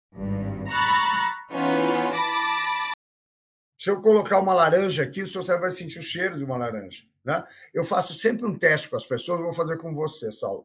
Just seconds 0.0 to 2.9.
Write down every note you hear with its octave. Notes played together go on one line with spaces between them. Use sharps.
G#1 G2
A#5 B5 C#6 E6 F#6 A6
E3 B3 C#4 D#4 F4
A5 B5 D6 A6 A#6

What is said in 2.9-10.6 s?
Se eu colocar uma laranja aqui, o seu cérebro vai sentir o cheiro de uma laranja. Né? Eu faço sempre um teste com as pessoas, vou fazer com você, Saulo.